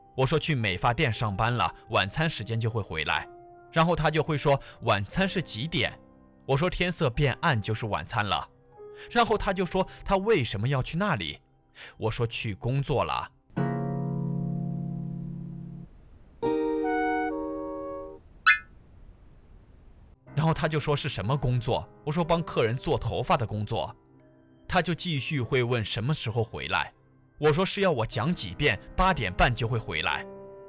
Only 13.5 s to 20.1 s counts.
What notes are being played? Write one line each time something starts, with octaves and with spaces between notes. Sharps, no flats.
C#3 F3 A#3 E4 A#4 B4
D#4 G4 A#4
F#5
C#5
E6 F#6 G#6 A6 C7 D#7